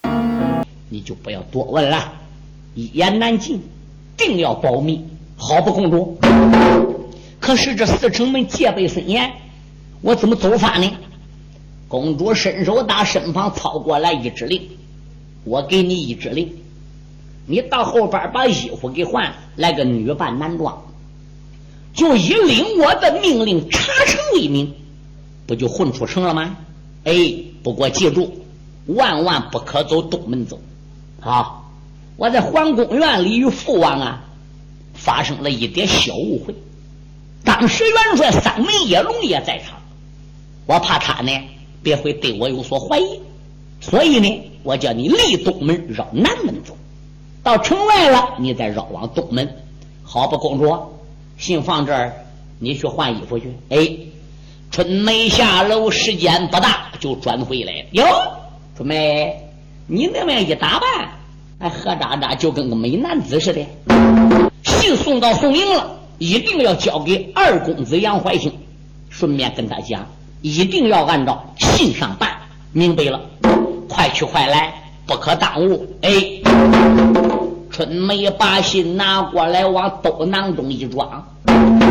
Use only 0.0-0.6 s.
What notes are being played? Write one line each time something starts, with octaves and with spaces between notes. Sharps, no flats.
D2 A#3
C3 E3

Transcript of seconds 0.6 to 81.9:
你就不要多问了，一言难尽，定要保密，好不，公主？可是这四城门戒备森严，我怎么走法呢？公主伸手打身旁操过来一指令，我给你一指令，你到后边把衣服给换，来个女扮男装，就以领我的命令查城为名，不就混出城了吗？哎，不过记住，万万不可走东门走。好，我在皇宫院里与父王啊发生了一点小误会。当时元帅三门野龙也在场，我怕他呢，别会对我有所怀疑，所以呢，我叫你离东门绕南门走，到城外了，你再绕往东门，好不？公主，信放这儿，你去换衣服去。哎，春梅下楼时间不大，就转回来了。哟，春梅，你那么一打扮，还喝渣渣，就跟个美男子似的。信送到宋营了。一定要交给二公子杨怀兴，顺便跟他讲，一定要按照信上办，明白了？快去快来，不可耽误。哎，春梅把信拿过来，往兜囊中一装，